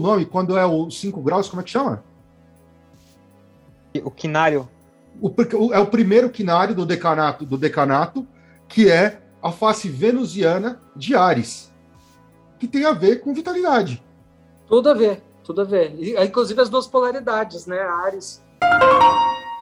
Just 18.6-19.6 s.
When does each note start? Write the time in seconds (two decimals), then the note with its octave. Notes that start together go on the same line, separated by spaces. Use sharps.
18.62 F5
18.71 F6
18.81 C5
18.91 C#6
19.01 A#5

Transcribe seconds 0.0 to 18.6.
o nome, quando é o 5 graus, como é que chama? O quinário. O, é o primeiro quinário do decanato, do decanato que é a face venusiana de Ares, que tem a ver com vitalidade. Tudo a ver, tudo a ver. E, inclusive as duas polaridades, né? Ares,